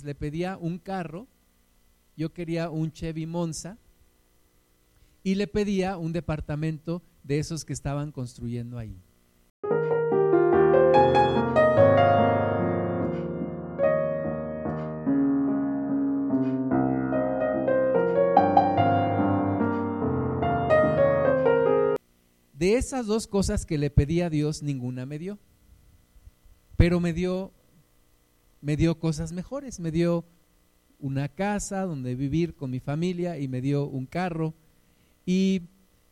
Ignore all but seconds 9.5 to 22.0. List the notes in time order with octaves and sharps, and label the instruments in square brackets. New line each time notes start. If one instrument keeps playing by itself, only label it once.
[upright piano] G#4
D#3 A#4
A#4
D#3 G4
F4
D#2 G4
C5
F1 G#5
G#5
A#3
D#5
G#1 C#5
F5
A#3
F3
D#2
D#3
C#5
D#2 D#5
D#2
D#2
C#3
G#3
C#3
C3
C2
C4 D#5
D#5
C2
C5
F3 A#4
C#5
G2 G5
G5
G#1 F5
G2
A#3
F1
D#2 F5
D#5
D#3
C#5
C4 C5
A#4
C4 G#4